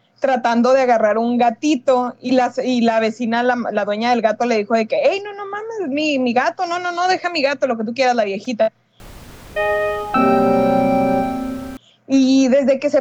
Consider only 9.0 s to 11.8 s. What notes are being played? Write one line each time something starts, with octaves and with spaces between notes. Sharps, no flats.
G#4 D#5
C3 F#3 G3 A#3 C4 G5 E6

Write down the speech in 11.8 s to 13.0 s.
Y desde que se